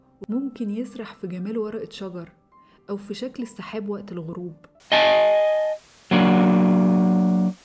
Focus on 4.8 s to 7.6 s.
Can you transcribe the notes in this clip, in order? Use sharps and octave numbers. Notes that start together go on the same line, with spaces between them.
D#5 G#5 A5
F#3 A#3 D4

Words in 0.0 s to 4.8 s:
وممكن يسرح في جمال ورقة شجر أو في شكل السحاب وقت الغروب.